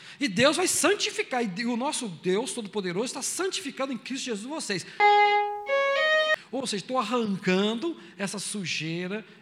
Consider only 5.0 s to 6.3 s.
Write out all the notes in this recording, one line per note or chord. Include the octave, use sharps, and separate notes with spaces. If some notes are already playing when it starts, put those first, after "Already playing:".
Already playing: G#4
C#5
D#5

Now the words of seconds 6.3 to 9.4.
Ou seja, estou arrancando essa sujeira,